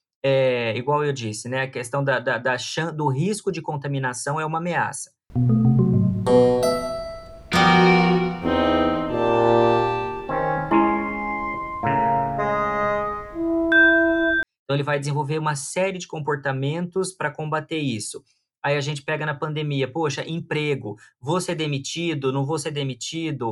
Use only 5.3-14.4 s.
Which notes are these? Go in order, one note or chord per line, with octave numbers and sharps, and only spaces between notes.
B2
A3
C3
F#3
A2
B2
E5
F3 G3 B3 F#4 A#4
E2 C4 D#4
A#2 G4 A5
D#3 C4 C#4
G#3 C#4 E4 C#5 C6
A2 C#3 A#3
G#3 D#5
E4
G6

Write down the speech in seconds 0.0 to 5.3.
é, igual eu disse, né? A questão da, da, da, do risco de contaminação é uma ameaça.